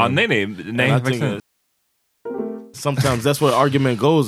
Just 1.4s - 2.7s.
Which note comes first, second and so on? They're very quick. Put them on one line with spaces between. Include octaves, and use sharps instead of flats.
A#4 C4 G4 A3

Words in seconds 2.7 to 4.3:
sometimes that's where argument goes.